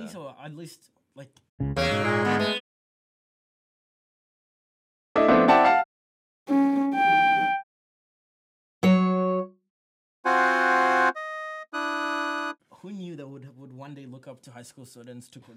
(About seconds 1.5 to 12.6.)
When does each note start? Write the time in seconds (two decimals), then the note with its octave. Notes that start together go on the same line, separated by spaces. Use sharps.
1.60 C#2 C#3
1.77 E2 C#3 F#3 A#3
1.91 G#2 B2
2.03 A#2 G#3
2.25 A#2 D3 B3
2.39 A3 B3
5.15 A3 D4 E4 D#5
5.28 F3 A3 B3 C4 D4 E4
5.48 C4 E4 D5 F#5 G5 A5
5.64 F5 F#5 A5 F6
6.49 C#4
6.95 G5
8.83 F#3 C#5
10.25 C4 F4 F#4 C5 F#5 G#5
11.15 D#5
11.73 D4 E4 D#6 F#6